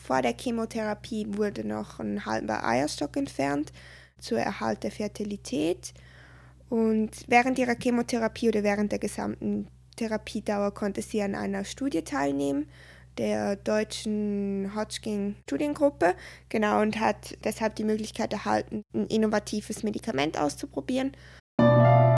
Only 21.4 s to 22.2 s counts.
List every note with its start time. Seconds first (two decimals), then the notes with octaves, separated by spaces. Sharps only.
21.59 B2 D5
21.80 E5
21.85 F5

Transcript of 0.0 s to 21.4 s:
Vor der Chemotherapie wurde noch ein halber Eierstock entfernt zur Erhalt der Fertilität. Und während ihrer Chemotherapie oder während der gesamten Therapiedauer konnte sie an einer Studie teilnehmen, der deutschen Hodgkin-Studiengruppe, genau, und hat deshalb die Möglichkeit erhalten, ein innovatives Medikament auszuprobieren.